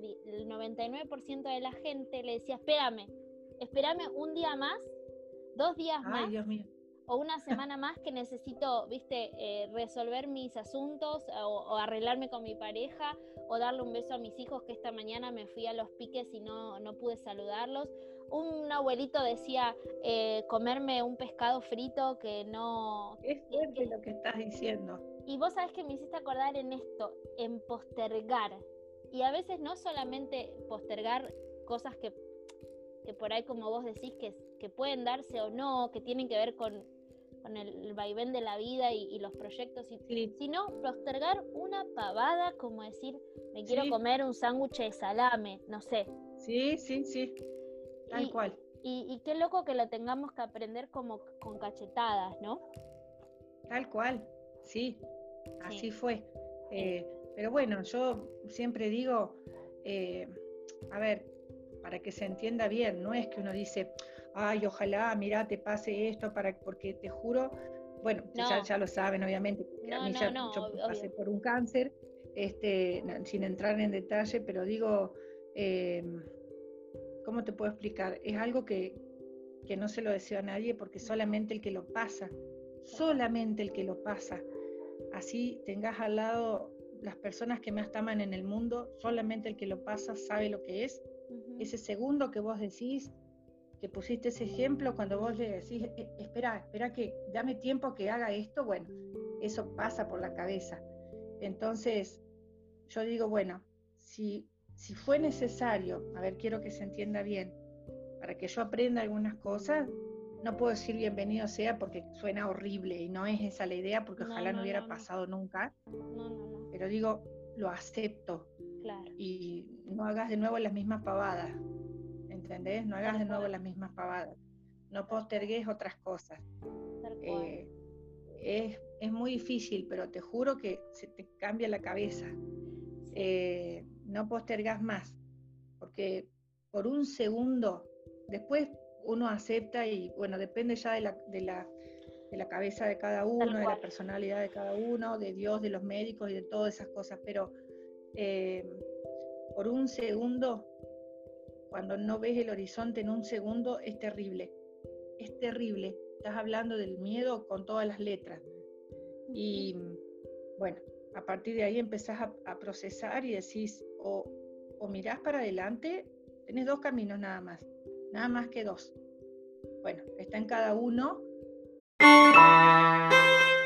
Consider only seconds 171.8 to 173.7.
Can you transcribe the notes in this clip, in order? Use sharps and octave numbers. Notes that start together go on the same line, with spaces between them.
D4 C#6 C7
E3 B5 E6 E7
C5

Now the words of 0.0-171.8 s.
el 99% de la gente le decía, espérame, espérame un día más, dos días Ay, más. Dios mío o una semana más que necesito, viste, eh, resolver mis asuntos o, arreglarme con mi pareja o darle un beso a mis hijos que esta mañana me fui a los piques y no, no pude saludarlos. Un abuelito decía eh, comerme un pescado frito que no... Es fuerte lo que estás diciendo. Y vos sabés que me hiciste acordar en esto, en postergar. Y a veces no solamente postergar cosas que que por ahí como vos decís que, que pueden darse o no, que tienen que ver con, con el, vaivén de la vida y, los proyectos, y, sino postergar una pavada como decir, me quiero comer un sándwich de salame, no sé. Sí, sí, sí, tal cual. Y, qué loco que lo tengamos que aprender como con cachetadas, ¿no? Tal cual, sí, así fue. Eh, pero bueno, yo siempre digo, eh, a ver, para que se entienda bien, no es que uno dice, ay, ojalá, mira, te pase esto, para, porque te juro, bueno, ya, lo saben, obviamente, a mí ya, yo pasé por un cáncer, este, sin entrar en detalle, pero digo, eh, ¿cómo te puedo explicar? Es algo que, que no se lo deseo a nadie porque solamente el que lo pasa, solamente el que lo pasa, así tengas al lado las personas que más aman en el mundo, solamente el que lo pasa sabe lo que es. Ese segundo que vos decís, que pusiste ese ejemplo, cuando vos le decís, eh, espera, espera que dame tiempo que haga esto, bueno, eso pasa por la cabeza. Entonces, yo digo, bueno, si, si fue necesario, a ver, quiero que se entienda bien, para que yo aprenda algunas cosas, no puedo decir bienvenido sea porque suena horrible y no es esa la idea, porque ojalá no, hubiera pasado nunca. Pero digo, lo acepto. Claro. Y no hagas de nuevo las mismas pavadas. ¿Entendés? No hagas de nuevo las mismas pavadas. No postergues otras cosas. Eh, es, es, muy difícil, pero te juro que se te cambia la cabeza. Eh, no postergas más, porque por un segundo, después uno acepta y bueno, depende ya de la, de la, de la cabeza de cada uno, de la personalidad de cada uno, de Dios, de los médicos y de todas esas cosas, pero eh, por un segundo, cuando no ves el horizonte en un segundo, es terrible, es terrible. Estás hablando del miedo con todas las letras. Y bueno, a partir de ahí empezás a, procesar y decís, o, o mirás para adelante, tenés dos caminos nada más nada más que dos. Bueno, está en cada uno